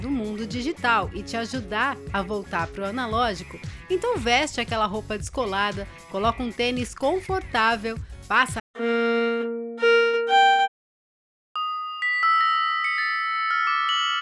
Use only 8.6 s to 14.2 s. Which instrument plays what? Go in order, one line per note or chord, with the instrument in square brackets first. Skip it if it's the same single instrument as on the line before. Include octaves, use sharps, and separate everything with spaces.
[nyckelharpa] A#3
A#4
G5
[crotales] D#6
B6
E6
A#6
C#7
A6
F6
D6
F#7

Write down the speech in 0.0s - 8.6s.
do mundo digital e te ajudar a voltar para o analógico, então veste aquela roupa descolada, coloca um tênis confortável, Faça